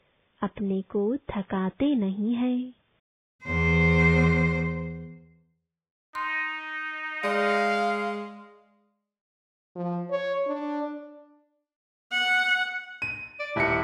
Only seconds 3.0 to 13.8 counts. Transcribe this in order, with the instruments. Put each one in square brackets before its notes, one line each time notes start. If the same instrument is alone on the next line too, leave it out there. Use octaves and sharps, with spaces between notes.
[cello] E2 C5
[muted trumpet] D#4 [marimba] C6
[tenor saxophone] G#3 [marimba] D5 [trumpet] F5
[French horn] F3
C#5
D4
[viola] F#5
[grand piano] D#7
[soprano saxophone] D5
[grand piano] D#1 C#7 [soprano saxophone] E4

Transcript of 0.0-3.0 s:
अपने को थकाते नहीं है।